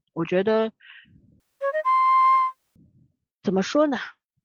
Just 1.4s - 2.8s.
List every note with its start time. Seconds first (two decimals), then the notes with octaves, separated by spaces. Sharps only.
1.61 C#5
1.73 D#5
1.85 C6